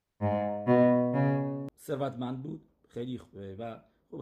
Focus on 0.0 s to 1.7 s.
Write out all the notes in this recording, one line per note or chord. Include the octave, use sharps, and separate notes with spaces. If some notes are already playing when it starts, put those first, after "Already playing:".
G#2
B2
C#3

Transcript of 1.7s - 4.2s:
ثروتمند بود. خیلی و خب